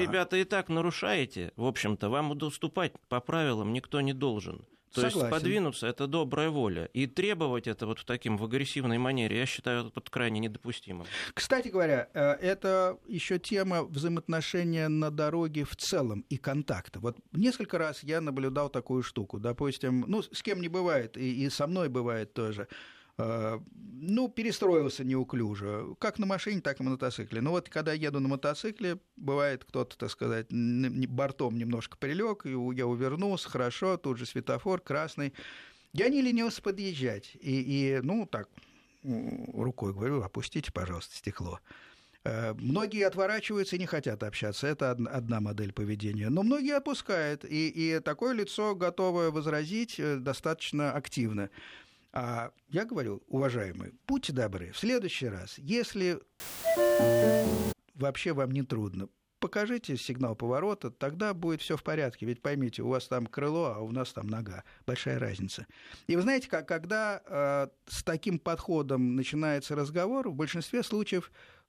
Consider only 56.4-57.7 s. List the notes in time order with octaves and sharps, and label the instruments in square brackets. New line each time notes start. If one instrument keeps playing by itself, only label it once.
[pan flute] E5
[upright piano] F4 [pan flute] D5
[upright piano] A#2
A3
E1